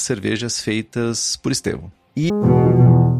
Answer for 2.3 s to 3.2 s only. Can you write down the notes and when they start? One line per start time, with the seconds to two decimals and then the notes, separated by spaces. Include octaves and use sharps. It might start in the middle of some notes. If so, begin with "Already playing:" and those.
Already playing: G#3
2.43 E2 B2
2.64 F3
2.86 E2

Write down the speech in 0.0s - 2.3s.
cervejas feitas por Estevão. E